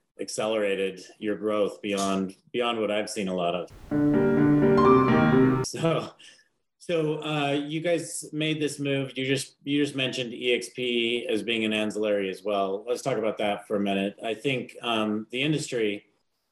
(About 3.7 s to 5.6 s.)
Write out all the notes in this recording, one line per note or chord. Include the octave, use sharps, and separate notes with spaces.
D3
G3 A#3
D3
G3 A#3
C6
C3 D6
D#3 A#3
C3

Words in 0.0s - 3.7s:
accelerated your growth beyond, beyond what I've seen a lot of.